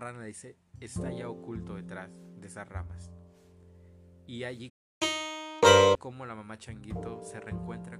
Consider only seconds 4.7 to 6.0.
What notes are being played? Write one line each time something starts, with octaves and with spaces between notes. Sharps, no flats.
D#4
G2 A#4 C5 B5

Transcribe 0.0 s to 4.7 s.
rana dice, está ya oculto detrás de esas ramas. Y allí